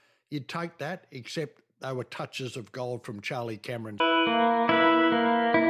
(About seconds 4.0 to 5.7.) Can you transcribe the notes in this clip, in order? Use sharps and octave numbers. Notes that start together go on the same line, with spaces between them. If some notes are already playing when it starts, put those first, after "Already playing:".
Already playing: E4 B4
A#3
E4 B4
A#3
E4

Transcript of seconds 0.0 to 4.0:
You'd take that, except they were touches of gold from Charlie Cameron.